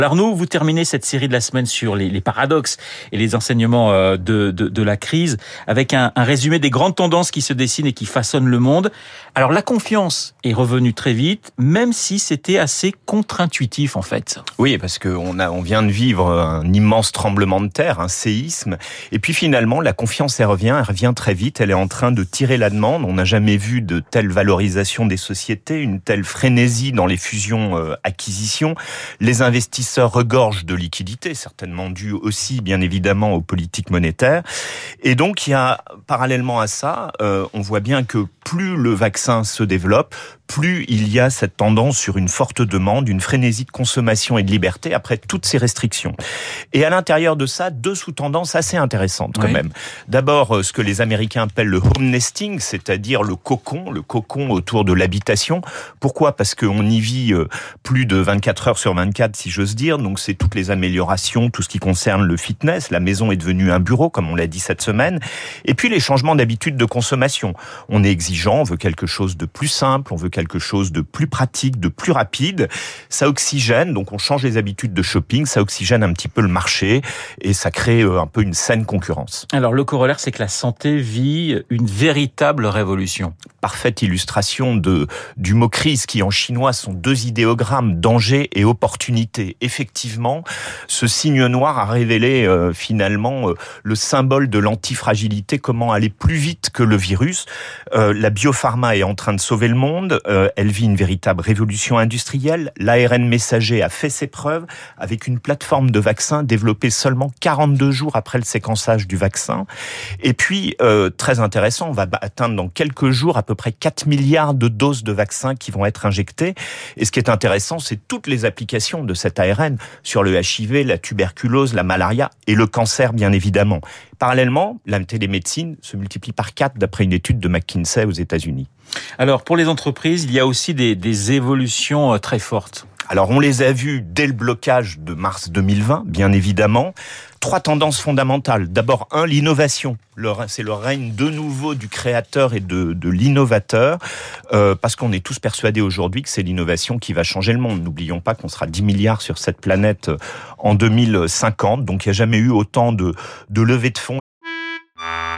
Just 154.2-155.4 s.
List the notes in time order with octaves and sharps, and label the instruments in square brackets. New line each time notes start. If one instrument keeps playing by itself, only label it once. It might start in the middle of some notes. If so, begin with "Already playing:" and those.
[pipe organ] E4
E2 D6